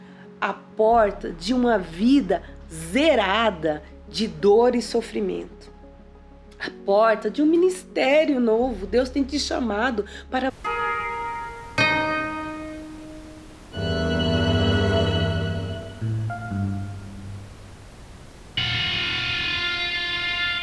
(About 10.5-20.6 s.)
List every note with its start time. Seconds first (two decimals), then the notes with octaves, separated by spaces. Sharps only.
10.64 G#4 A#4
11.78 D#4 D#5
13.73 E2 G2 A#3 E5 F#6
16.02 A2
16.30 F5
16.51 G2
18.59 F4 F#5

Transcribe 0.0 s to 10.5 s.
a porta de uma vida zerada de dor e sofrimento. A porta de um ministério novo. Deus tem te chamado para